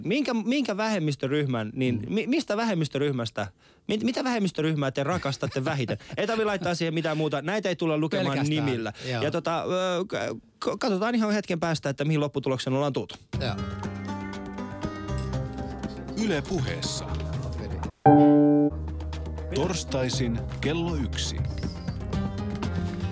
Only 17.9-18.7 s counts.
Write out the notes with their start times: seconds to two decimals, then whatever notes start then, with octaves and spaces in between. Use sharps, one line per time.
18.06 D3 G5